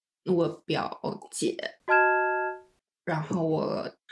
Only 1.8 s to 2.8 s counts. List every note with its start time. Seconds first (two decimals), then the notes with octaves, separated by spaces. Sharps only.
1.88 F#4 D#5 A5 F6 G#6 E7